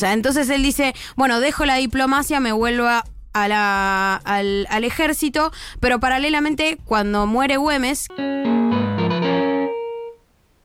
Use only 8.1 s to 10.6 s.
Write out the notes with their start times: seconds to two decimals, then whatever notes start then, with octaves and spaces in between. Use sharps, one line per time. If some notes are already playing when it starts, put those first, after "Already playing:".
Already playing: F#4
8.18 C#4
8.45 A#3 G#4
8.71 G#2 B4
8.98 F3 A#4
9.10 B4
9.22 C#4 A#4